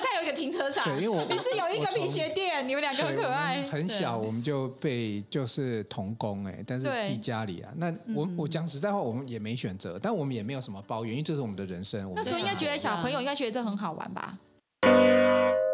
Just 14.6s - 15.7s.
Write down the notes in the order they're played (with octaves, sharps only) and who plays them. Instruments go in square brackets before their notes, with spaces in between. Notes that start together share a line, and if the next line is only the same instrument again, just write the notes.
[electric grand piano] G2 B3 [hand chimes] C5 D#5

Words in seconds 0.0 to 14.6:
对，因为我 你是有一个皮鞋店，你们两个很可爱。很小我们就被就是童工哎，但是替家里啊。那我我讲实在话，我们也没选择，但我们也没有什么抱怨，因为这是我们的人生。那时候应该觉得小朋友应该觉得这很好玩吧？